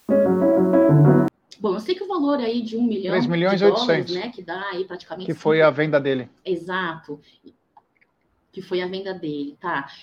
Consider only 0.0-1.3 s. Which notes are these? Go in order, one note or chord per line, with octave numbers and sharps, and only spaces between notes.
G#3 C#4
F#3
C#4 E4
F#3
C#4 E4
D3
F#3 B3 E4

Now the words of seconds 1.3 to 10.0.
Bom, eu sei que o valor aí de um milhão 3 milhões de dólares, 800, né, que dá aí praticamente... Que foi a venda dele. Exato, que foi a venda dele, tá?